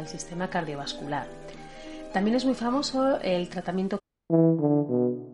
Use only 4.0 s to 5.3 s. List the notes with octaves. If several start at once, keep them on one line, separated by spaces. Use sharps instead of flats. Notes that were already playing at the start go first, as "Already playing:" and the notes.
E3
D3
B2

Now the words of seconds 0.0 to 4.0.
el sistema cardiovascular. También es muy famoso el tratamiento